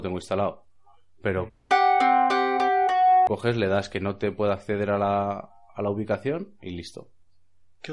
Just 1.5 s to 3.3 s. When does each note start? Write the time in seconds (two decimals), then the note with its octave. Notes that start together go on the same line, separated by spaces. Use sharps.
1.71 G4 F#5
2.00 C4
2.30 G4 F#5
2.60 G4
2.89 F#4